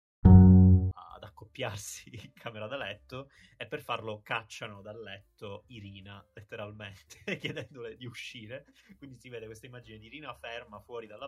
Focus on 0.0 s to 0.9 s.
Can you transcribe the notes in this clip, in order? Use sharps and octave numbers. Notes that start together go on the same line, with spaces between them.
F#2 F#3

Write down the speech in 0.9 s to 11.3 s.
a, ad accoppiarsi in camera da letto e per farlo cacciano dal letto Irina letteralmente chiedendole di uscire. Quindi si vede questa immagine di Irina ferma fuori dalla